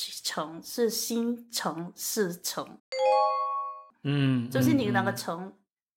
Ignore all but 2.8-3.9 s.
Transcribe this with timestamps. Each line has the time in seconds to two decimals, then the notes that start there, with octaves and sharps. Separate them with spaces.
2.92 C5
2.99 G#5
3.05 D#5
3.12 C#6